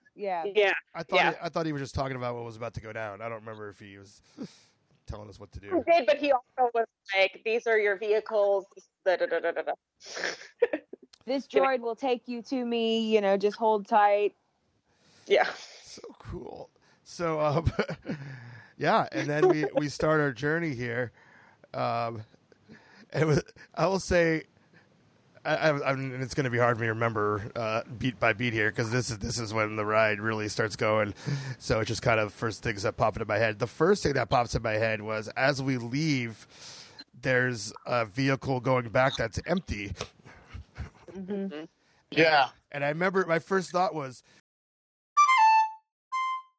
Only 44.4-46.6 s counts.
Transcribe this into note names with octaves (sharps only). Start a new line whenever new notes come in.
D6
C6
A5
C6